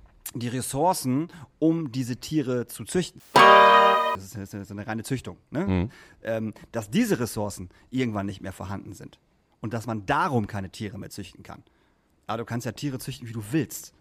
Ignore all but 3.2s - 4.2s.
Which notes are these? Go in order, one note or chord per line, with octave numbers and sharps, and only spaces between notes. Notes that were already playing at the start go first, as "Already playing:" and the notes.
G3 A#3 G4 D#5 B5 C#6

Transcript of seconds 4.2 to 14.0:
Das ist, das ist eine reine Züchtung. Ne? Mhm. Ähm, dass diese Ressourcen irgendwann nicht mehr vorhanden sind. Und dass man darum keine Tiere mehr züchten kann. Aber du kannst ja Tiere züchten, wie du willst.